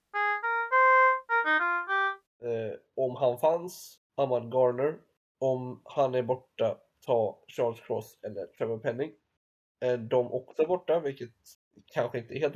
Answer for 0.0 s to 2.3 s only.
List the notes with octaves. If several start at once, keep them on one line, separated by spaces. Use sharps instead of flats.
G#4
A#4
C5
A#4
D#4
F4
G4